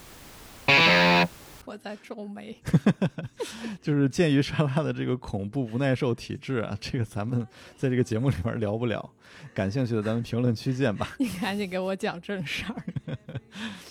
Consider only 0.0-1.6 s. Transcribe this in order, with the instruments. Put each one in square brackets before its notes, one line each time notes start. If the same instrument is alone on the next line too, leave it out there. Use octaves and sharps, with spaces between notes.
[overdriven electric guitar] C#3
E3
F2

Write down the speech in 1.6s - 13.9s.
我在皱眉。就是鉴于莎拉的这个恐怖不耐受体质啊，这个咱们在这个节目里面聊不了。感兴趣的咱们评论区见吧。你赶紧给我讲正事儿。